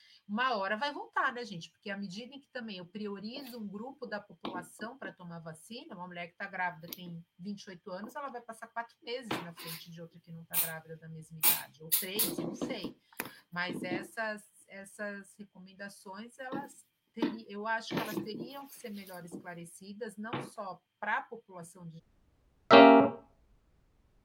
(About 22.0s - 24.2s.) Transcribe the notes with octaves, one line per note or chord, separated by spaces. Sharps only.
A#3 C#4 G4 A#4 E5